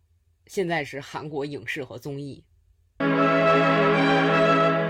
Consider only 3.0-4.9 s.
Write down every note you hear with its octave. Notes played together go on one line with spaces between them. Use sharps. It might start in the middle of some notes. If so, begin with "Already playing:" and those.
Already playing: E3 G#3 C#4
E5
G5
E5